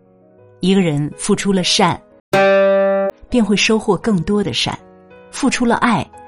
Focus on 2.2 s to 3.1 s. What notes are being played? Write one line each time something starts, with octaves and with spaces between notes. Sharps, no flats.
G3